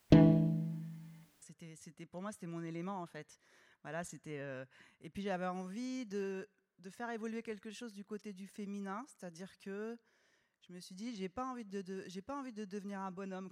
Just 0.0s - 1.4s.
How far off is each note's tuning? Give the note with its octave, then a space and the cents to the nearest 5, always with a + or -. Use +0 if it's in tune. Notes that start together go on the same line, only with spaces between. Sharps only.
E3 -20 G#3 +45 D4 +0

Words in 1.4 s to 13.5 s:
C'était, c'était, pour moi, c'était mon élément, en fait. Voilà, c'était, euh, et puis, j'avais envie de, faire évoluer quelque chose du côté du féminin, c'est-à-dire que je me suis dit, j'ai pas envie de, j'ai pas envie de devenir un bonhomme